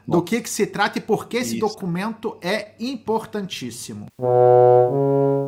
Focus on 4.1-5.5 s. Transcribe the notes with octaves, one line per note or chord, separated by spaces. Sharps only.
B2
C#3